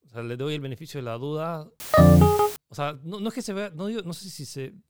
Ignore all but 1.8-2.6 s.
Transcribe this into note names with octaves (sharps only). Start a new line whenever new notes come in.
D#5
F2 D3 F3 D5
G#4
G#4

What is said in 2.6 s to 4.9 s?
O sea, no, no es que se vea, no, digo- no sé si se,